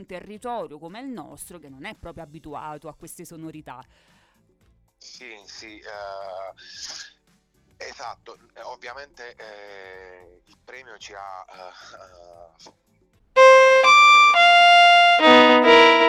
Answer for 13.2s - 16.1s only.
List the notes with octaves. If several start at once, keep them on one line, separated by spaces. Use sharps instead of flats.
C5
D6
F5
B3 D#4
E4 A#4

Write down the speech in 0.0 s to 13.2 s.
territorio come il nostro che non è proprio abituato a queste sonorità. Sì, sì. Uh... Esatto, ovviamente eh, il premio ci ha uh,